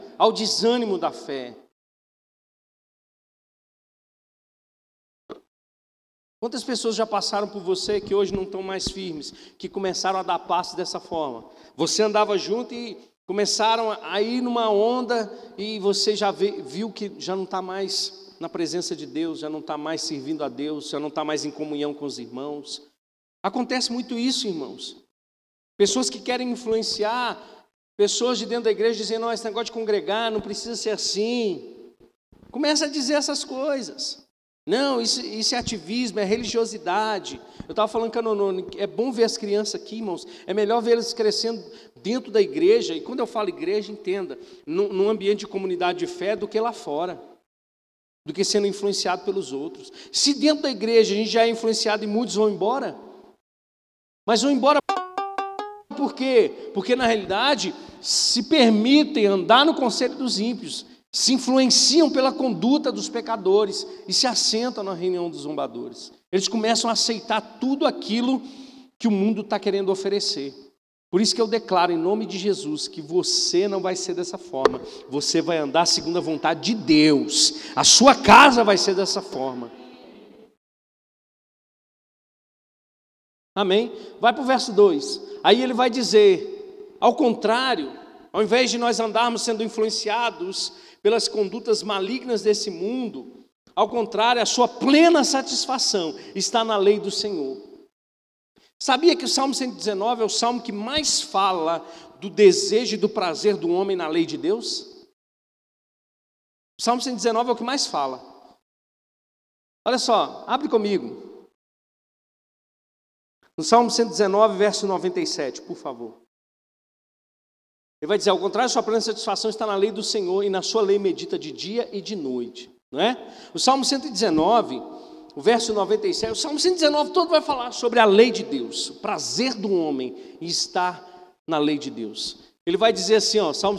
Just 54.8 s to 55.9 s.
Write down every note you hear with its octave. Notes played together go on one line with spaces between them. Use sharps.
G4
F#4
G4
G4
G#4